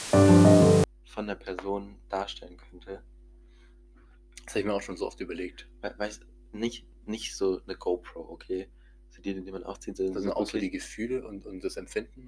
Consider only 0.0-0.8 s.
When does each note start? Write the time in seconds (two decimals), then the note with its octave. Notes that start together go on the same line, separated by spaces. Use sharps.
0.13 G2 D5
0.29 F3
0.45 G2 D#5
0.61 D3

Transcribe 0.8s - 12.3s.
von der Person darstellen könnte? Das habe ich mir auch schon so oft überlegt. We weißt nicht, nicht so eine GoPro, okay? Die, die man aufzieht, sondern Das sind auch so die Gefühle und, und das Empfinden